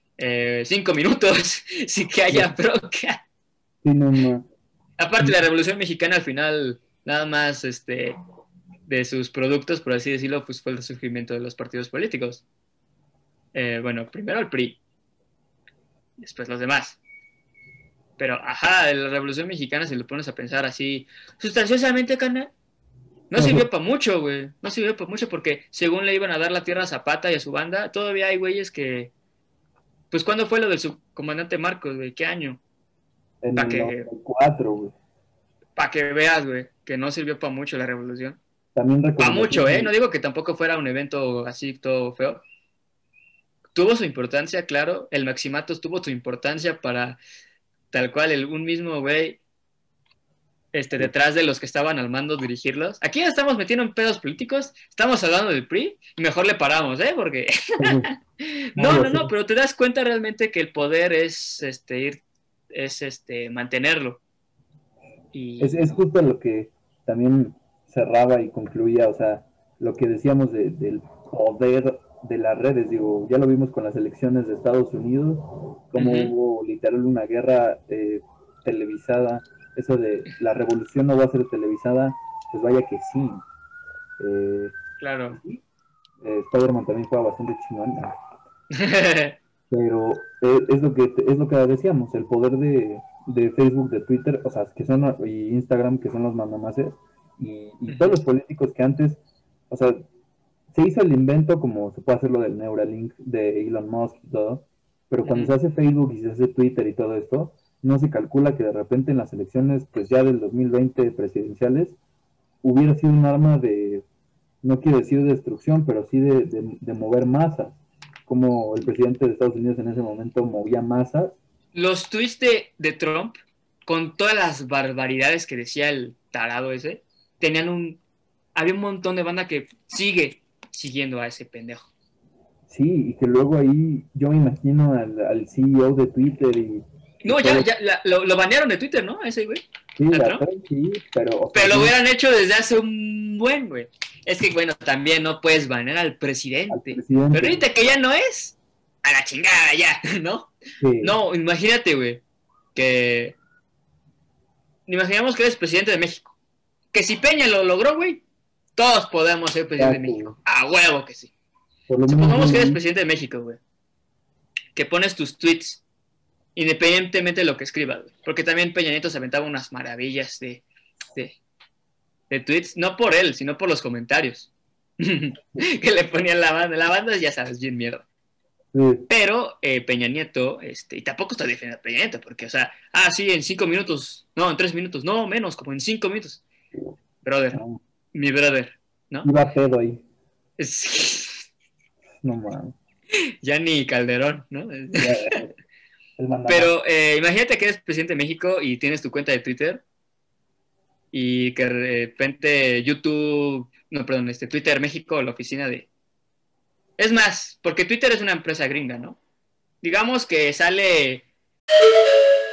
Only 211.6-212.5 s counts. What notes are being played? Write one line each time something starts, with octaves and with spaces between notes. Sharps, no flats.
D#5
A4
E5
C#5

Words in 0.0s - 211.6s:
eh, cinco minutos sin que haya bronca? Sí, no, no. Aparte, la Revolución Mexicana al final, nada más este, de sus productos, por así decirlo, pues fue el surgimiento de los partidos políticos. Eh, bueno, primero el PRI, después los demás. Pero, ajá, la Revolución Mexicana, si lo pones a pensar así, sustanciosamente, carnal, no sirvió para mucho, güey. No sirvió para mucho porque según le iban a dar la tierra a Zapata y a su banda, todavía hay güeyes que... Pues, ¿cuándo fue lo del subcomandante Marcos, güey? ¿Qué año? En Pa' el que- 94, güey. Para que veas, güey, que no sirvió para mucho la revolución. También Para recuerdo. mucho, ¿eh? No digo que tampoco fuera un evento así todo feo. Tuvo su importancia, claro. El Maximatos tuvo su importancia para tal cual el, un mismo güey este, detrás de los que estaban al mando dirigirlos. Aquí ya estamos metiendo en pedos políticos. Estamos hablando del PRI y mejor le paramos, ¿eh? Porque no, no, no, pero te das cuenta realmente que el poder es este ir, es este mantenerlo. Y Es, es justo lo que también cerraba y concluía, o sea, lo que decíamos de- del poder de las redes, digo, ya lo vimos con las elecciones de Estados Unidos, como hubo literal una guerra eh, televisada, eso de la revolución no va a ser televisada, pues vaya que sí. Eh, claro. eh, Spider-Man también juega bastante chingón, pero eh, es lo que es lo que decíamos, el poder de, de Facebook, de Twitter, o sea, que son y Instagram, que son los mandamases, y, y todos los políticos que antes, o sea, se hizo el invento como se puede hacer lo del Neuralink de Elon Musk y todo, pero cuando se hace Facebook y se hace Twitter y todo esto, no se calcula que de repente en las elecciones, pues ya del 2020 presidenciales, hubiera sido un arma de, no quiero decir destrucción, pero sí de, de- de mover masas, como el presidente de Estados Unidos en ese momento movía masas. Los tweets de, de Trump, con todas las barbaridades que decía el tarado ese, tenían un. Había un montón de banda que sigue siguiendo a ese pendejo. Sí, y que luego ahí yo me imagino al, al CEO de Twitter y... No, ya, ya la- lo, lo banearon de Twitter, ¿no? A ese güey. Sí, ¿a la Trump? Trump, sí, pero... o sea, Pero lo hubieran hecho desde hace un buen, güey. Es que, bueno, también no puedes banear al al presidente. presidente, Pero ahorita que ya no es, a la chingada ya, ¿no? sí, No, imagínate, güey, que... Imaginamos que eres presidente de México. Que si Peña lo logró, güey, todos podemos ser presidente de. México. A huevo que sí. Supongamos que eres presidente de México, güey. Que pones tus tweets, independientemente de lo que escribas, güey. Porque también Peña Nieto se aventaba unas maravillas de, de, de tweets, no por él, sino por los comentarios. que le ponían la banda. La banda, ya sabes, bien mierda. sí, Pero eh, Peña Nieto, este, y tampoco estoy defendiendo a Peña Nieto, porque, o sea, ah, sí, en cinco minutos, no, en tres minutos, no, menos, como en cinco minutos. Brother, no, mi brother, ¿no? iba pedo ahí, Es- no mames. ya ni Calderón, ¿no? Ya, el. Pero eh, imagínate que eres presidente de México y tienes tu cuenta de Twitter y que de repente YouTube, no, perdón, este Twitter México, la oficina de... Es más, porque Twitter es una empresa gringa, ¿no? Digamos que sale